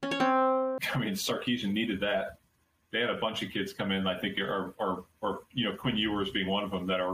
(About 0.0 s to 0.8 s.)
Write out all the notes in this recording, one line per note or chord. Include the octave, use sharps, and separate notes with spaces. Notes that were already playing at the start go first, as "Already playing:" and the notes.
C#4
C#5
C4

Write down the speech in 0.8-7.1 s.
I mean, Sarkisian needed that. They had a bunch of kids come in. I think, or, or, or you know, Quinn Ewers being one of them that are